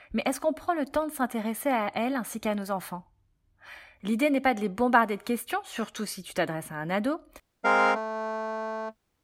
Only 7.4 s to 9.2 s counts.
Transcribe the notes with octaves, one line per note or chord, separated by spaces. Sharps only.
G#3 C4 A#4 F5
A3